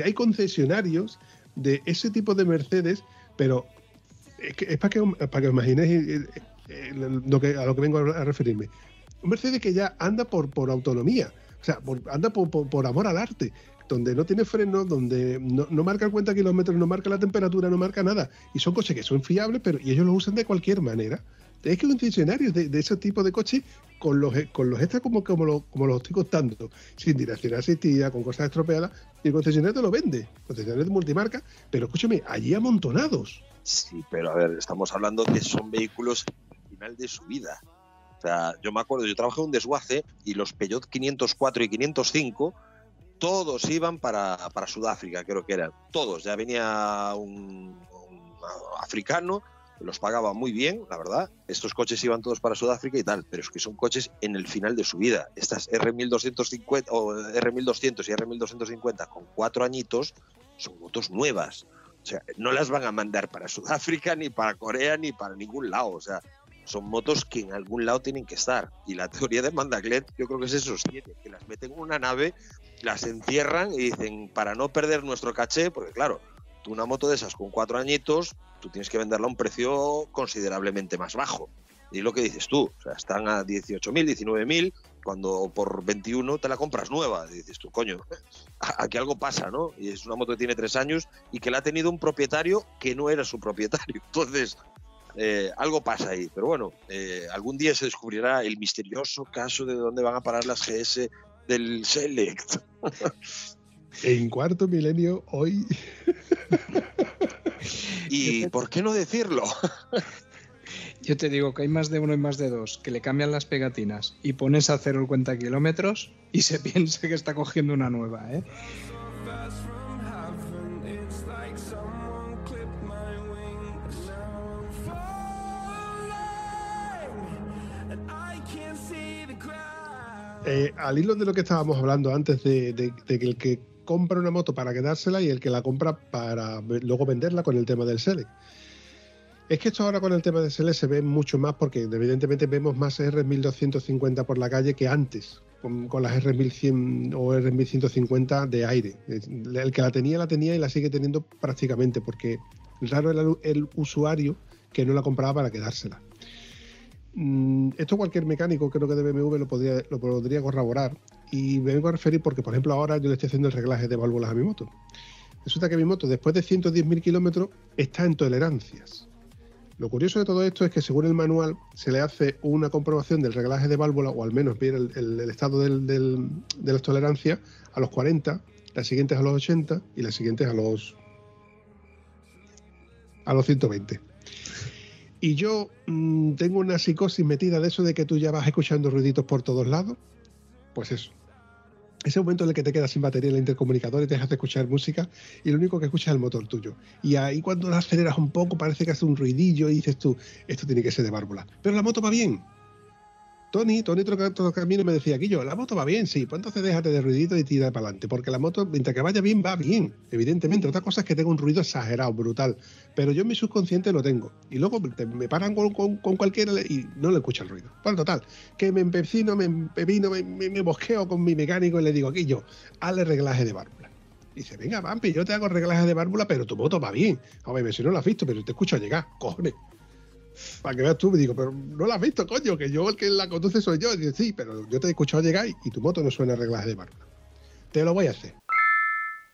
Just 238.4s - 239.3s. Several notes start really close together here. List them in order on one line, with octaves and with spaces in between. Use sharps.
E6 C7 C#7 A6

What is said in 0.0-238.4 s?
hay concesionarios de ese tipo de Mercedes, pero es, para, que, para que os imaginéis eh, eh, que, a lo que vengo a referirme. Un Mercedes que ya anda por, por autonomía, o sea, anda por, amor al arte, donde no tiene freno, donde no, marca el cuenta kilómetros, no marca la temperatura, no marca nada. Y son coches que son fiables, pero y ellos lo usan de cualquier manera. Es que diccionario de, de ese tipo de coches con los, con los extras como, como, lo, como los estoy contando, sin dirección asistida, con cosas estropeadas, y el concesionario te lo vende, concesionario de multimarca, pero escúchame, allí amontonados. Sí, pero a ver, estamos hablando que son vehículos al final de su vida. O sea, yo me acuerdo, yo trabajé en un desguace y los Peugeot 504 y 505 todos iban para, para Sudáfrica, creo que eran. Todos. Ya venía un africano los pagaba muy bien, la verdad. Estos coches iban todos para Sudáfrica y tal, pero es que son coches en el final de su vida. Estas R1250 o R1200 y R1250 con cuatro añitos son motos nuevas. O sea, no las van a mandar para Sudáfrica, ni para Corea, ni para ningún lado. O sea, son motos que en algún lado tienen que estar. Y la teoría de Mandaglet, yo creo que es eso, siete, que las meten en una nave, las encierran y dicen, para no perder nuestro caché, porque claro, tú una moto de esas con cuatro añitos, tú tienes que venderla a un precio considerablemente más bajo. Y lo que dices tú, o sea, están a 18.000, 19.000, cuando por 21 te la compras nueva. Dices tú, coño, aquí algo pasa, ¿no? Y es una moto que tiene tres años y que la ha tenido un propietario que no era su propietario. Entonces, eh, algo pasa ahí. Pero bueno, eh, algún día se descubrirá el misterioso caso de dónde van a parar las GS del Select. en cuarto milenio, hoy. ¿Y por qué no decirlo? Yo te digo que hay más de uno y más de dos que le cambian las pegatinas y pones a cero el cuenta kilómetros y se piensa que está cogiendo una nueva, ¿eh? eh al hilo de lo que estábamos hablando antes de, que el que compra una moto para quedársela y el que la compra para luego venderla con el tema del Select. Es que esto ahora con el tema del Select se ve mucho más porque evidentemente vemos más R1250 por la calle que antes, con, las R1100 o R1150 de aire. El que la tenía, la tenía y la sigue teniendo prácticamente porque raro era el usuario que no la compraba para quedársela. Mm, esto cualquier mecánico, creo que de BMW lo podría, lo podría corroborar. Y me vengo a referir porque, por ejemplo, ahora yo le estoy haciendo el reglaje de válvulas a mi moto. Resulta que mi moto, después de 110.000 kilómetros, está en tolerancias. Lo curioso de todo esto es que, según el manual, se le hace una comprobación del reglaje de válvula, o al menos ver el, estado de las tolerancias, a los 40, las siguientes a los 80 y las siguientes a los, a los 120. Y yo mm, tengo una psicosis metida de eso de que tú ya vas escuchando ruiditos por todos lados. Pues eso. Ese momento en el que te quedas sin batería en el intercomunicador y te dejas de escuchar música y lo único que escuchas es el motor tuyo. Y ahí cuando la aceleras un poco parece que hace un ruidillo y dices tú, esto tiene que ser de válvula. Pero la moto va bien. Tony, Tony todo camino me decía, yo, la moto va bien, sí, pues entonces déjate de ruidito y tira para adelante, porque la moto, mientras que vaya bien, va bien, evidentemente. Otra cosa es que tengo un ruido exagerado, brutal, pero yo en mi subconsciente lo tengo. Y luego me paran con, cualquiera y no le escucho el ruido. Bueno, total, que me empecino, me empepino, me, me, bosqueo con mi mecánico y le digo, yo, hazle reglaje de válvula. dice, venga, vampi, yo te hago reglaje de válvula, pero tu moto va bien. A ver, si no lo has visto, pero te escucho llegar, cojones para que veas tú, me digo, pero no la has visto, coño, que yo el que la conduce soy yo. Y sí, pero yo te he escuchado llegar y, tu moto no suena reglaje de válvula. Te lo voy a hacer.